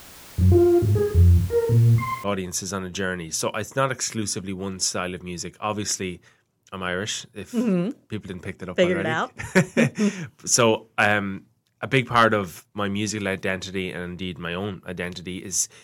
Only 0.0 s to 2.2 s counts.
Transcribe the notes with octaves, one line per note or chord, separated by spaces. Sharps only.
F#2
F4
G#2
G#4
F2
A#4
A#2
C6